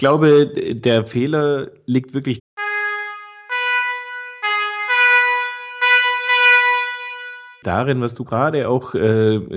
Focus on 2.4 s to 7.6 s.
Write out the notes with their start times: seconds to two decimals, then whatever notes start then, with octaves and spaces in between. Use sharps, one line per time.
2.58 G#4
3.51 B4
4.43 G#4
4.89 B4
5.82 B4
6.28 B4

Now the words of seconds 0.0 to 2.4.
glaube, der Fehler liegt wirklich